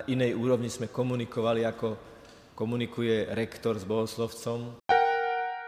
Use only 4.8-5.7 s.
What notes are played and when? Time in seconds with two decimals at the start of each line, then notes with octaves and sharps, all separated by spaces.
4.89 A#4 F#5 G5